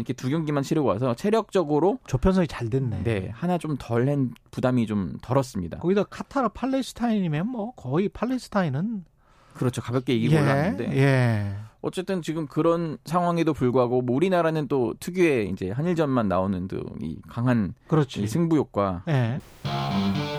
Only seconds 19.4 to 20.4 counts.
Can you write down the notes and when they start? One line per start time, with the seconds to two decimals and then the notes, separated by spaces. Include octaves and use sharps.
19.65 C#2
19.91 G2
20.15 D3 D4